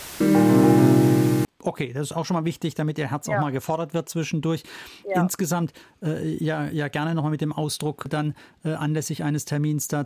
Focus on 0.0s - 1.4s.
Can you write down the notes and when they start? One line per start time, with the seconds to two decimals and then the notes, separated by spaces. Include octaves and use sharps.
0.20 D#3 G3
0.35 A#2
0.49 C3
0.63 A#2
0.78 C3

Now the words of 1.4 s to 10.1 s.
Okay, das ist auch schon mal wichtig, damit Ihr Herz ja. auch mal gefordert wird zwischendurch. Ja. Insgesamt äh, ja, ja gerne nochmal mit dem Ausdruck dann äh, anlässlich eines Termins da